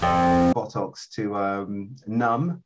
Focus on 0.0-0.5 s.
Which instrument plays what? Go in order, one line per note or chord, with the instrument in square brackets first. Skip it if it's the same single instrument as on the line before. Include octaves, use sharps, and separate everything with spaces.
[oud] F2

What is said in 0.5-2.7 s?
buttocks to um, numb